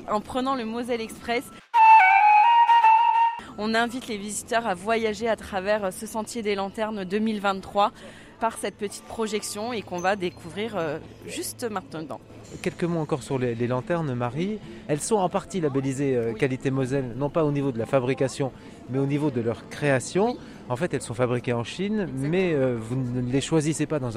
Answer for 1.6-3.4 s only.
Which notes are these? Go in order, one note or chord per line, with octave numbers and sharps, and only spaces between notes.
A#5
A5
F#5
G5
G#5
A#5
A#5
A5
A#5
A#5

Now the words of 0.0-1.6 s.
En prenant le Moselle Express,